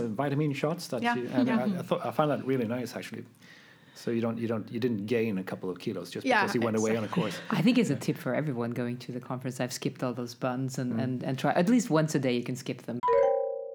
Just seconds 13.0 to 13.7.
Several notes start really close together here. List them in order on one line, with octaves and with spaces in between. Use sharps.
B5 A#4 C#5 C5 G5